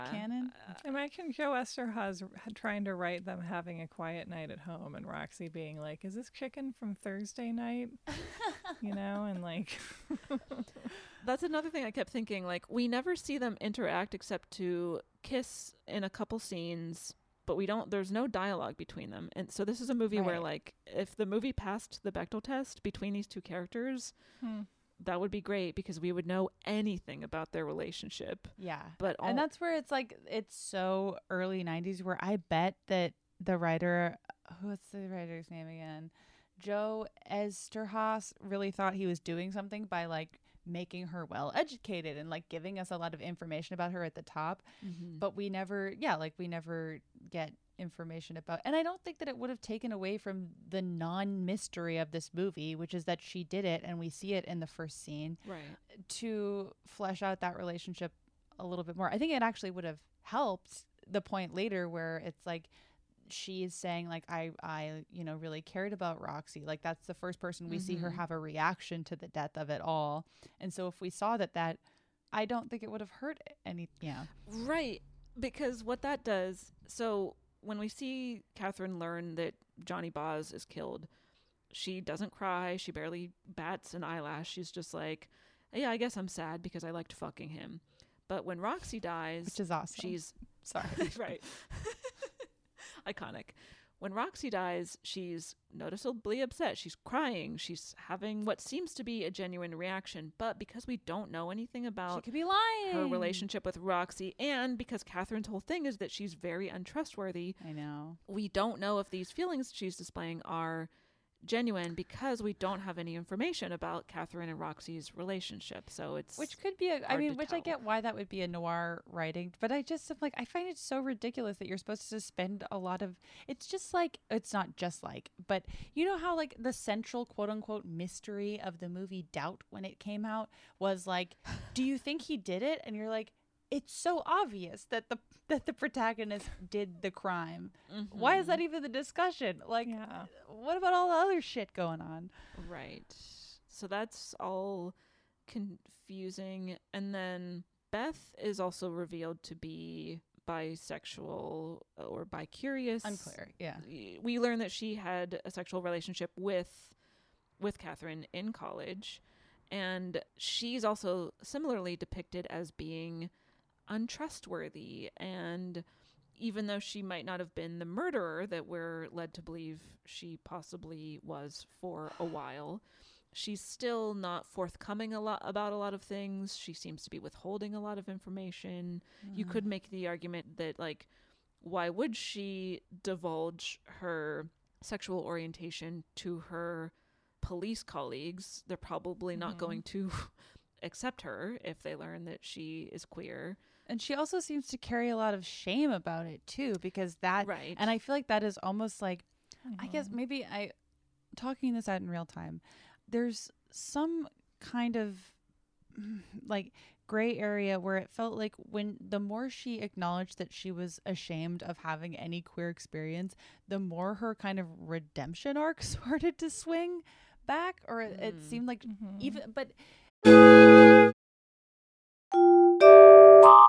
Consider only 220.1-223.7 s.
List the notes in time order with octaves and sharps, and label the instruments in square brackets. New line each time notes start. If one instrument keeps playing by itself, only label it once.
[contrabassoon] A2 [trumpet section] G#4 [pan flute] B4
[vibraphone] F4 G5
G4 D5 E5 D6
G#5 A#5 C6 D6 D#6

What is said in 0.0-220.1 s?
not canon? Uh, Imagine Joe Eszterhas trying to write them having a quiet night at home and Roxy being like, Is this chicken from Thursday night? you know, and like. That's another thing I kept thinking. Like, we never see them interact except to kiss in a couple scenes but we don't there's no dialogue between them and so this is a movie right. where like if the movie passed the bechdel test between these two characters hmm. that would be great because we would know anything about their relationship yeah but all- and that's where it's like it's so early 90s where i bet that the writer what's the writer's name again joe eszterhas really thought he was doing something by like making her well educated and like giving us a lot of information about her at the top. Mm-hmm. but we never yeah like we never get information about and i don't think that it would have taken away from the non-mystery of this movie which is that she did it and we see it in the first scene right. to flesh out that relationship a little bit more. I think it actually would have helped the point later where it's like she's saying like I I you know really cared about Roxy. Like that's the first person we mm-hmm. see her mm-hmm. have a reaction to the death of it all. And so if we saw that that I don't think it would have hurt any yeah. Right. Because what that does so when we see Catherine learn that Johnny Boz is killed, she doesn't cry, she barely bats an eyelash. She's just like, Yeah, I guess I'm sad because I liked fucking him. But when Roxy dies, which is awesome. She's sorry. right. iconic. When Roxy dies, she's noticeably upset. She's crying. She's having what seems to be a genuine reaction. But because we don't know anything about she could be lying. her relationship with Roxy, and because Catherine's whole thing is that she's very untrustworthy, I know. We don't know if these feelings she's displaying are genuine because we don't have any information about Catherine and Roxy's relationship. So it's which could be a. I mean, which tell. I get why that would be a noir writing, but I just am like I find it so ridiculous that you're supposed to spend a lot of. It's just like it's not just like, but you know how like the central quote unquote mystery of the movie Doubt when it came out was like, do you think he did it? And you're like, it's so obvious that the that the protagonist did the crime. Mm-hmm. Why is that even the discussion? Like, yeah. what about all the other shit going on? Right. So that's all confusing. And then Beth is also revealed to be bisexual or bicurious. Unclear. Yeah. We learn that she had a sexual relationship with with Catherine in college. And she's also similarly depicted as being untrustworthy and even though she might not have been the murderer that we're led to believe she possibly was for a while, she's still not forthcoming a lot about a lot of things. She seems to be withholding a lot of information. Mm. You could make the argument that like why would she divulge her sexual orientation to her police colleagues? They're probably not mm. going to accept her if they learn that she is queer. And she also seems to carry a lot of shame about it too, because that right. And I feel like that is almost like I guess maybe I talking this out in real time. There's some kind of like gray area where it felt like when the more she acknowledged that she was ashamed of having any queer experience, the more her kind of redemption arc started to swing back or it, it mm. seemed like mm-hmm. even but